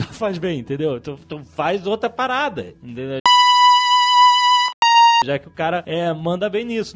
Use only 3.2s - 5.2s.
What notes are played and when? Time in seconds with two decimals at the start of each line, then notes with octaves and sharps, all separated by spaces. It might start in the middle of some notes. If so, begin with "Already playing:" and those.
3.26 B5
4.82 A#5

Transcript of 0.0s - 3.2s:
faz bem, entendeu? Então, então faz outra parada, entendeu?